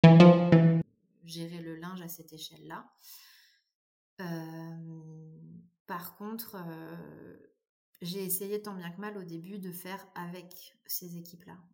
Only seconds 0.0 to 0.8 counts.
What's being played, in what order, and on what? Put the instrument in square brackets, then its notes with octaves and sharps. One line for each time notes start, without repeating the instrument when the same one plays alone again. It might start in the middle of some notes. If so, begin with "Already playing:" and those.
[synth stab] E3
F3
E3